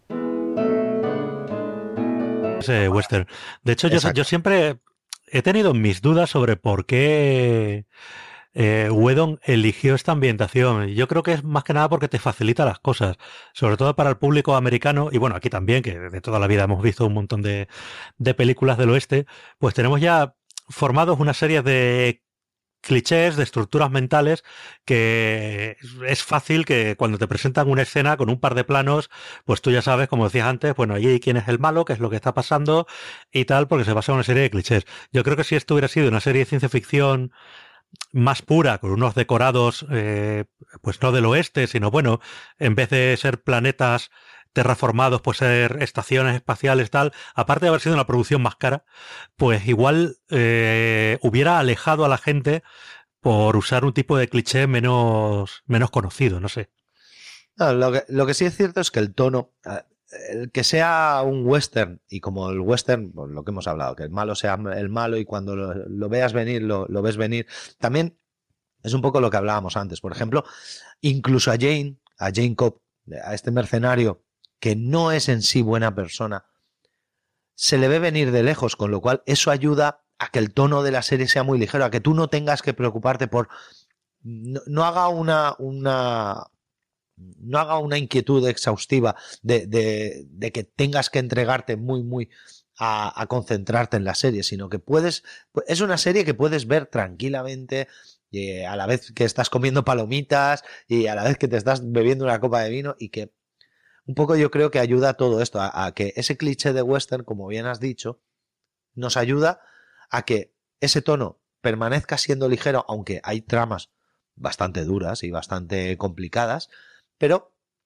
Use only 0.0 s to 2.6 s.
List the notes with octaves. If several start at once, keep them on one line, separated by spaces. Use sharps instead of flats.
E3 G#3 B3
B2 F#3 A3 D4 C#5 E5
C#3 G#3 B3 D4 D5 F#5
A2 G#3 D4
B2 A3 E4 E5 G#5
D5 F#5
A2 F#3 A3 C#5 E5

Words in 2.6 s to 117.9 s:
ese western. De hecho, yo siempre he tenido mis dudas sobre por qué eh, Whedon eligió esta ambientación. Yo creo que es más que nada porque te facilita las cosas, sobre todo para el público americano, y bueno, aquí también, que de toda la vida hemos visto un montón de, de películas del oeste, pues tenemos ya formados una serie de clichés, de estructuras mentales, que es fácil que cuando te presentan una escena con un par de planos, pues tú ya sabes, como decías antes, bueno, allí quién es el malo, qué es lo que está pasando y tal, porque se basa en una serie de clichés. Yo creo que si esto hubiera sido una serie de ciencia ficción más pura, con unos decorados, eh, pues no del oeste, sino bueno, en vez de ser planetas terraformados, pues ser estaciones espaciales, tal, aparte de haber sido una producción más cara, pues igual eh, hubiera alejado a la gente por usar un tipo de cliché menos, menos conocido, no sé. lo, que, lo que sí es cierto es que el tono, el que sea un western, y como el western, pues lo que hemos hablado, que el malo sea el malo y cuando lo, veas venir, lo, lo, ves venir, también es un poco lo que hablábamos antes. Por ejemplo, incluso a Jane, a Jane Cobb, a este mercenario que no es en sí buena persona, se le ve venir de lejos, con lo cual eso ayuda a que el tono de la serie sea muy ligero, a que tú no tengas que preocuparte por... No, haga una, una, no haga una inquietud exhaustiva de, de, de que tengas que entregarte muy, muy a, a, concentrarte en la serie, sino que puedes, es una serie que puedes ver tranquilamente y a la vez que estás comiendo palomitas y a la vez que te estás bebiendo una copa de vino y que un poco yo creo que ayuda a todo esto, a, que ese cliché de western, como bien has dicho, nos ayuda a que ese tono permanezca siendo ligero, aunque hay tramas bastante duras y bastante complicadas, pero